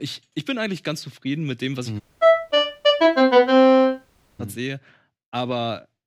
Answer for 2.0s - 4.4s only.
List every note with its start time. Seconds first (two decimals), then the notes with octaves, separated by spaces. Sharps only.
2.22 E5
2.53 D5
2.85 D5
3.01 E4
3.17 C4
3.32 B3
3.48 C4